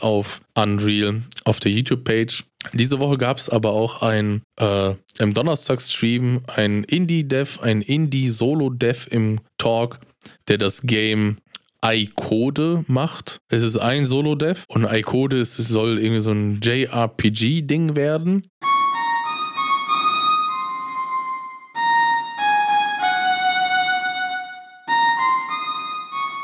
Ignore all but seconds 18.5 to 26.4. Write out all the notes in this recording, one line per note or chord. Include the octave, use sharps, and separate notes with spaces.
C#6
A#5
D#6
C#6
D#6
C6
A#5
G#5
G#5
F#5
A#5
C6
D#6
C#6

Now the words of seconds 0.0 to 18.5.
auf Unreal auf der YouTube-Page. Diese Woche gab es aber auch ein äh, im Donnerstag-Stream ein Indie-Dev, ein Indie-Solo-Dev im Talk, der das Game iCode macht. Es ist ein Solo-Dev und iCode soll irgendwie so ein JRPG-Ding werden.